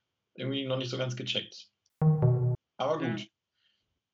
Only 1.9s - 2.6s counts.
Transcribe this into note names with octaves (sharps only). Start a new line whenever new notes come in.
D#3
B2